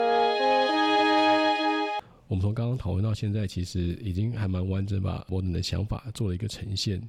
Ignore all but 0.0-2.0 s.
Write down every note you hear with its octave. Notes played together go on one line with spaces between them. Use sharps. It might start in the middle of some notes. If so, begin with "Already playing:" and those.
Already playing: A#3 G#4 D#5 G#5
C4
D#4
D#4
D#4